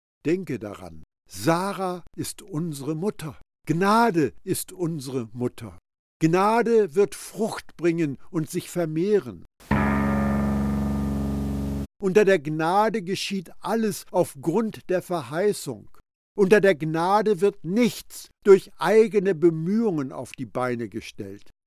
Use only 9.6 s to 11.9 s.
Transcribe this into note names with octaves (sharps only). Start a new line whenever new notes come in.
C#2 F#2